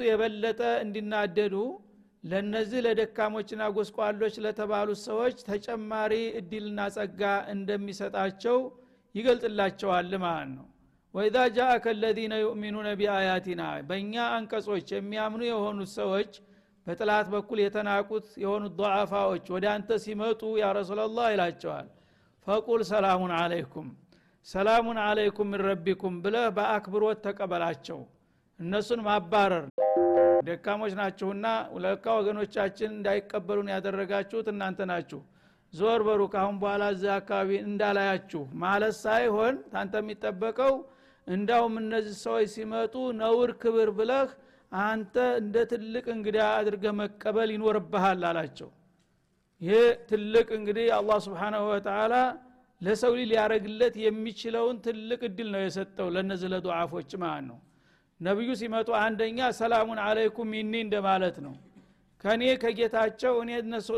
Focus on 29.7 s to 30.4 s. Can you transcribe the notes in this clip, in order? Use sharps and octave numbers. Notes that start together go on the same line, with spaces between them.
C5 D#5 G5
F4
C5 D#5 G5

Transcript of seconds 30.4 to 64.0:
ደካሞች ናችሁና ለካ ወገኖቻችን እንዳይቀበሉን ያደረጋችሁት እናንተ ናችሁ። ዞር በሩ ካሁን በኋላ እዚህ አካባቢ እንዳላያችሁ ማለት ሳይሆን ታንተ የሚጠበቀው እንዳውም እነዚህ ሰዎች ሲመጡ ነውር ክብር ብለህ አንተ እንደ ትልቅ እንግዲህ አድርገህ መቀበል ይኖርብሃል አላቸው። ይህ ትልቅ እንግዲህ አላህ ስብሓናሁ ወተላ ለሰው ልጅ ሊያደረግለት የሚችለውን ትልቅ እድል ነው የሰጠው ለእነዚህ ለዱዓፎች ማለት ነው። ነቢዩ ሲመጡ አንደኛ ሰላሙን አለይኩም ይኒ እንደማለት ነው። ከእኔ ከጌታቸው እኔ እነሱ